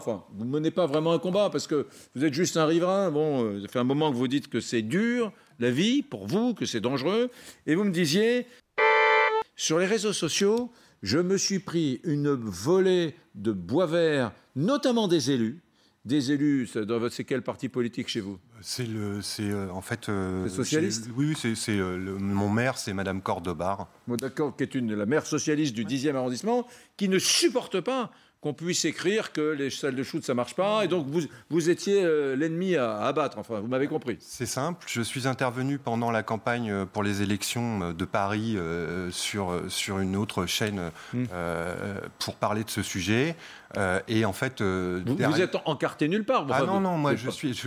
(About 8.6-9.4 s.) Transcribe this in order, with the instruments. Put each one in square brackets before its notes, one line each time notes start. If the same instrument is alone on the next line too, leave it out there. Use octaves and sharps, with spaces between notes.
[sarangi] A4 [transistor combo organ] B4 C5 D5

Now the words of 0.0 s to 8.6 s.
Enfin, vous ne menez pas vraiment un combat, parce que vous êtes juste un riverain. Bon, euh, ça fait un moment que vous dites que c'est dur, la vie, pour vous, que c'est dangereux. Et vous me disiez,